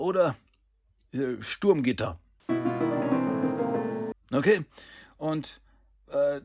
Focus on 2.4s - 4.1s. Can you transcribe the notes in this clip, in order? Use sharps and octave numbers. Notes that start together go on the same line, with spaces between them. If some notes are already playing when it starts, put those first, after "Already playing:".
B2 E4
B2 F4
D#3 E4
D4
C3
C#4
E3 C4
A2
D#3 C4
C3 A#3
A#2 A3
A#2